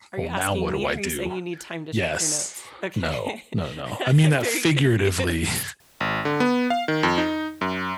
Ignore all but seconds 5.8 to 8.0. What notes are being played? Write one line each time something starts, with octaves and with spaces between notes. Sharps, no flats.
G#1
D3
B3
F5
D#3
F2
D#4
F#2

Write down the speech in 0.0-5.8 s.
well, now what do I are you saying you need time to Yes. check your notes? Okay. No, no, no. I mean that figuratively.